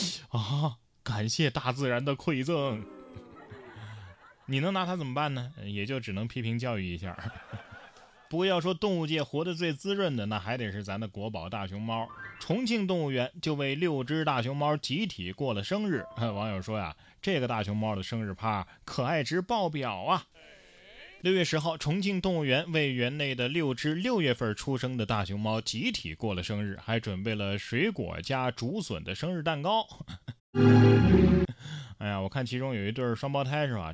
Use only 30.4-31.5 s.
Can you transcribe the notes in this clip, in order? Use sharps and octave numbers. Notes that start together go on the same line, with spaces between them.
A2 D3 B3 G4 G#5 F6
D#2 F3 F#3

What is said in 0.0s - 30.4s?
啊？感谢大自然的馈赠，你能拿它怎么办呢？也就只能批评教育一下。不过要说动物界活得最滋润的，那还得是咱的国宝大熊猫。重庆动物园就为六只大熊猫集体过了生日。网友说呀，这个大熊猫的生日趴可爱值爆表啊！六月十号，重庆动物园为园内的六只六月份出生的大熊猫集体过了生日，还准备了水果加竹笋的生日蛋糕。